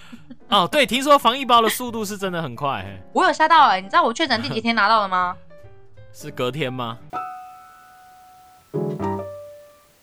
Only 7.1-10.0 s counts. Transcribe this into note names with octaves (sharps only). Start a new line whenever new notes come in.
F#5 D#6 E6
D3 E3 F#3 G#3
G2 E4 G4 A#5
D5